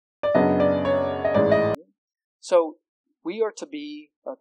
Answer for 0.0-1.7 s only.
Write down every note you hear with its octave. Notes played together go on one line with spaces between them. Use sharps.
D5
F#2 C#3 F#3 B3 D4 D#5
D5
C#5
D#5
A1 G#2 E3 G#3 D5
D#5